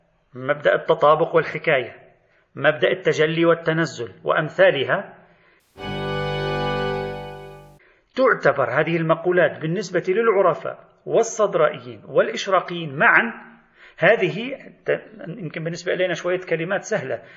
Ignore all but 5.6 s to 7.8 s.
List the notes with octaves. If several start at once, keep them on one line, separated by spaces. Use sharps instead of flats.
G1 D4 G4 B4 F#5 G#5